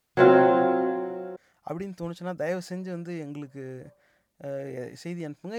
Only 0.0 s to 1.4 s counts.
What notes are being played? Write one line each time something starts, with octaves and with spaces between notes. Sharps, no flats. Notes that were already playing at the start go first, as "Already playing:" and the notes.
F#3 C4 F4